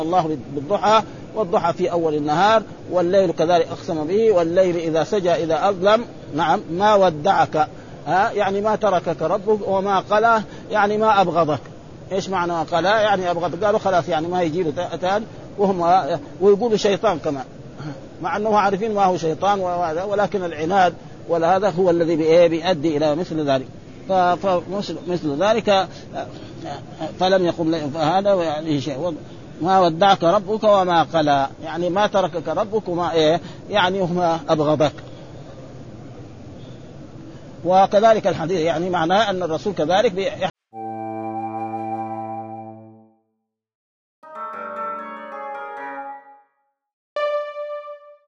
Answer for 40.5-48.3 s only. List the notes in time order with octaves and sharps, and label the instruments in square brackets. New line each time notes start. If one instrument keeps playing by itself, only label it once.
[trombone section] A2 [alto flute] G5
[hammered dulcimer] D#4
A3
G2
A3
C#5
D5
G#4
A#4
C#3
[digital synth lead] D5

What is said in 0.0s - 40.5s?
الله بالضحى والضحى في أول النهار والليل كذلك أقسم به والليل إذا سجى إذا أظلم. نعم ما ودعك. ها يعني ما تركك ربك وما قلى يعني ما أبغضك. إيش معنى قلى؟ يعني ابغضك قالوا خلاص يعني ما يجي له تان وهم ويقولوا شيطان كمان مع أنه عارفين ما هو شيطان ولكن العناد ولا هذا هو الذي بيؤدي إلى مثل ذلك. فمثل ذلك فلم يقم فهذا يعني شيء. ما ودعك ربك وما قلى. يعني ما تركك ربك وما إيه؟ يعني هما أبغضك. وكذلك الحديث يعني معناه أن الرسول كذلك